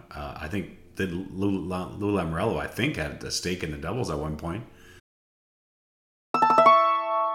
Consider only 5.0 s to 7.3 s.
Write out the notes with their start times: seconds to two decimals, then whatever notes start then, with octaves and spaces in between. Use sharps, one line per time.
6.34 E6
6.42 A5
6.50 E6
6.58 E5
6.66 C#6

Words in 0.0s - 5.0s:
Uh, I think did Lou, Lou Lamoriello, I think, had a stake in the Devils at one point.